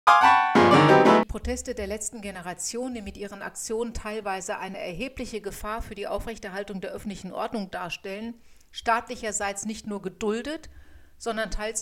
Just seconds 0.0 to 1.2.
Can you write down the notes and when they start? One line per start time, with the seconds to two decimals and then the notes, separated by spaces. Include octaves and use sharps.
0.07 F5 G#5 C6 D6 D#6
0.21 F#5 G5 A5 B5 C#6
0.55 G2 A#2 F3 G#3
0.71 D3 D#3 G#3 C#5 D5
0.88 F#3 G3 B3 C4 D#4 G4
1.05 F#3 G#3 A3 B3 D#4 E4